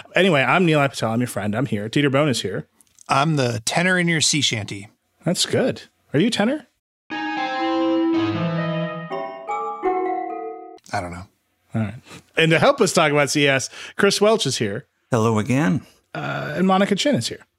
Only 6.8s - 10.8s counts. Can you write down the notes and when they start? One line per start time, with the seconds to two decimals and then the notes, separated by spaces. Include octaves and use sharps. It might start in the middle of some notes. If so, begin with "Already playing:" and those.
7.11 D#4 G#5
7.37 C5 G5
7.59 E4
8.14 G#2 D#4
8.34 E3 F3
8.58 D#5
9.10 C#4 G4 C#5 E5 B5
9.48 A4 G#5 D6 E6
9.83 E4 F#4 G4 A#4 F#5
10.06 F5 F#5
10.30 A4